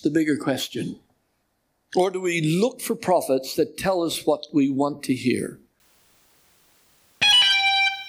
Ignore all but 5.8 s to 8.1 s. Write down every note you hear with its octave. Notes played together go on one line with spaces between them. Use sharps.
G#5
B5
G5